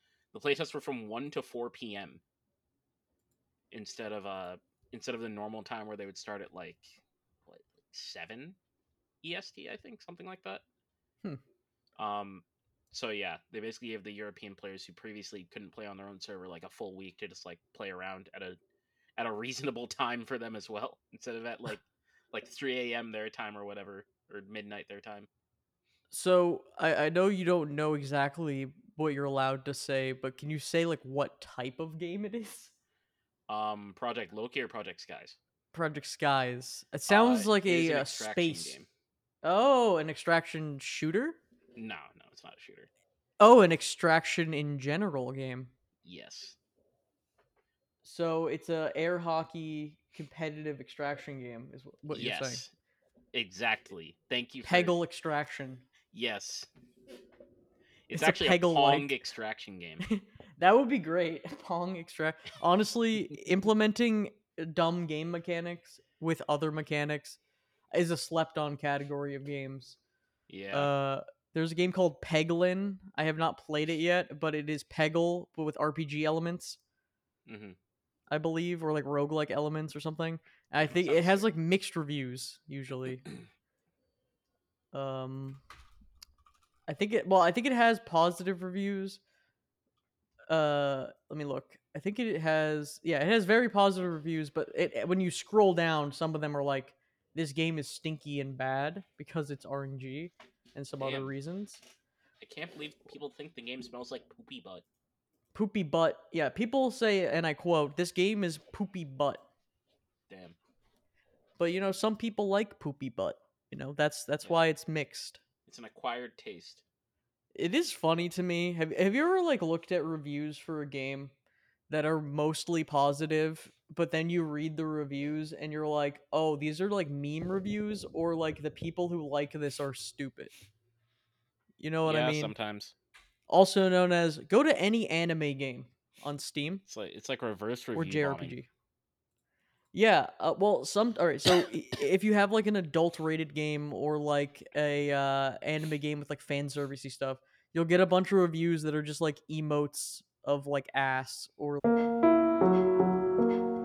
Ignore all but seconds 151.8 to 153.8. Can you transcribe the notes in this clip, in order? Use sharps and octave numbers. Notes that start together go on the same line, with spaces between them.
A#3
E4
F#3
F#3
A#3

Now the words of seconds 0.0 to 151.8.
the playtests were from one to four p.m. instead of uh instead of the normal time where they would start at like what like seven EST, I think something like that. Hmm. Um. So yeah, they basically gave the European players who previously couldn't play on their own server like a full week to just like play around at a at a reasonable time for them as well, instead of at like like three a.m. their time or whatever or midnight their time. So I, I know you don't know exactly what you're allowed to say, but can you say like what type of game it is? Um, Project Loki or Project Skies. Project Skies. It sounds Uh, like it a an uh, space. game. Oh, an extraction shooter. No, no, it's not a shooter. Oh, an extraction in general game. Yes. So it's a air hockey competitive extraction game, is what you're saying. Exactly. Thank you. For, Peggle extraction. Yes. It's, It's actually a, Peggle-like- Pong extraction game. that would be great. Pong extract. Honestly, implementing dumb game mechanics with other mechanics is a slept-on category of games. Yeah. Uh, there's a game called Peglin. I have not played it yet, but it is Peggle but with RPG elements, hmm I believe, or like roguelike elements or something. And I think it has like mixed reviews usually. um, I think it. Well, I think it has positive reviews. Uh, let me look. I think it has. Yeah, it has very positive reviews, but it when you scroll down, some of them are like, "This game is stinky and bad because it's RNG," and some other reasons. I can't believe people think the game smells like poopy butt. Poopy butt. Yeah, people say, and I quote, "This game is poopy butt." Damn. But you know, some people like poopy butt. You know, that's that's Yeah. why it's mixed. It's an acquired taste. It is funny to me. Have Have you ever like looked at reviews for a game that are mostly positive, but then you read the reviews and you're like, "Oh, these are like meme reviews, or like the people who like this are stupid." You know what yeah, I mean? sometimes Also known as go to any anime game on Steam. it's like it's like reverse review or bombing. JRPG. Yeah, uh, well, some all right. So if you have like an adult-rated game or like a uh, anime game with like fan servicey stuff, you'll get a bunch of reviews that are just like emotes of like ass or